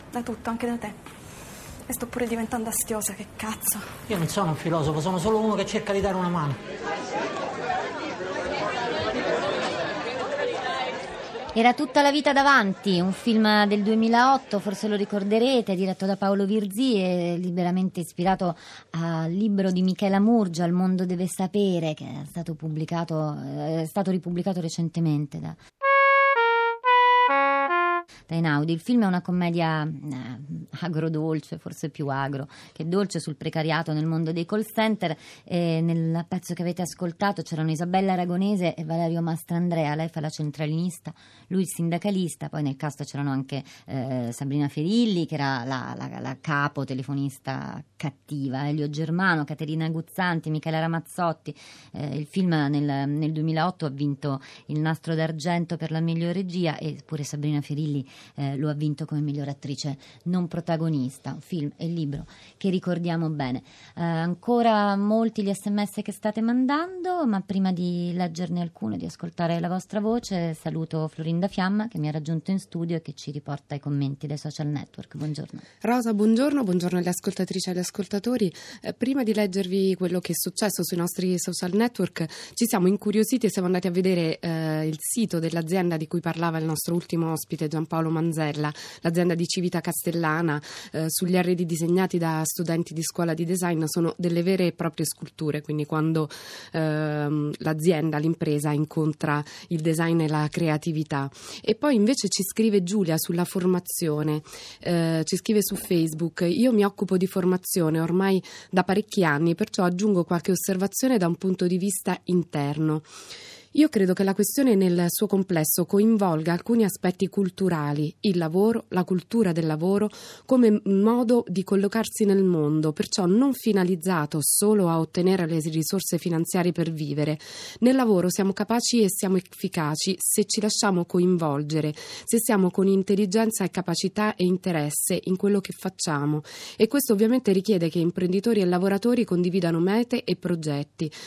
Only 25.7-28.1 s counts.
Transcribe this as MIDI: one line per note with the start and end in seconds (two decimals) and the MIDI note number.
25.83 26.35 73
26.36 26.74 70
26.85 27.27 71
27.29 27.64 61
27.68 27.98 65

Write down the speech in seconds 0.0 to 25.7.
Da tutto, anche da te. E sto pure diventando astiosa, che cazzo. Io non sono un filosofo, sono solo uno che cerca di dare una mano. Era tutta la vita davanti, un film del 2008, forse lo ricorderete, diretto da Paolo Virzì e liberamente ispirato al libro di Michela Murgia, Il mondo deve sapere, che è stato, eh, è stato ripubblicato recentemente da,